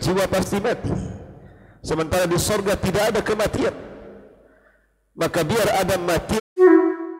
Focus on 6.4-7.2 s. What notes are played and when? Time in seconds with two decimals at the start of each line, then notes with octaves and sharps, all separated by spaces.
6.58 F#4
6.67 E4